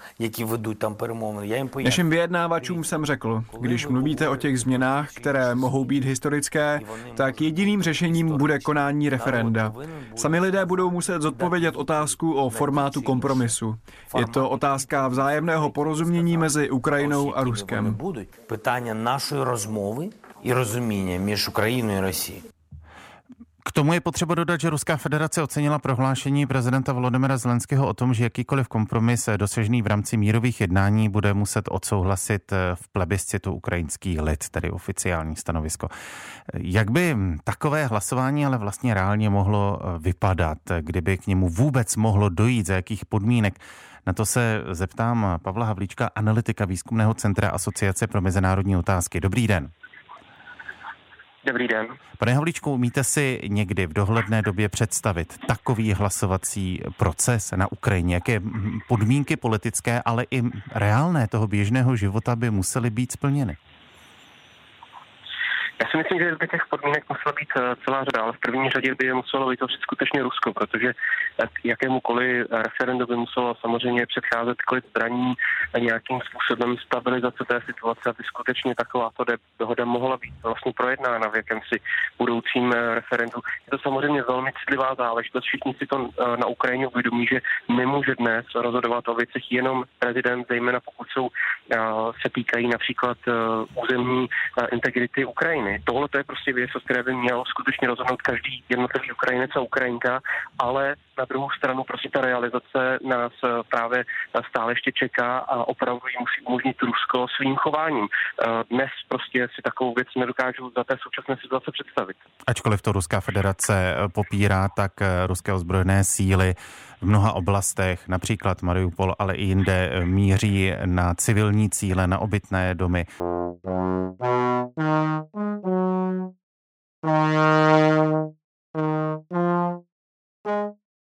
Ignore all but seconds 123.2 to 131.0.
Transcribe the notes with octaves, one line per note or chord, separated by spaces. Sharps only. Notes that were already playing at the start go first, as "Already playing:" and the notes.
Already playing: F2
F#2
B2
D#3
G#3
F#3
D#3
D#3
F3
G#3